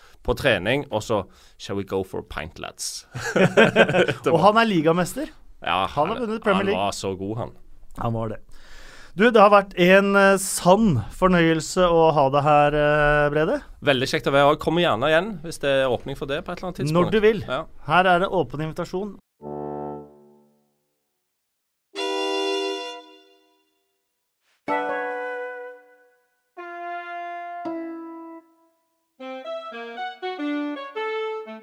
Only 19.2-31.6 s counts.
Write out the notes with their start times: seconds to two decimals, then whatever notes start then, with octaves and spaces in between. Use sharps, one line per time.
19.40 D2 D3 A4
21.96 D#4 G4 B4 F5
24.68 D4 B4 D5 E5 F#5 A5
24.89 C#5
26.57 F4
27.65 E4
29.19 C4
29.45 E5
29.72 A#3
29.97 F#5
30.23 F#4
30.38 D4
30.76 C#5
30.96 A4
31.46 A3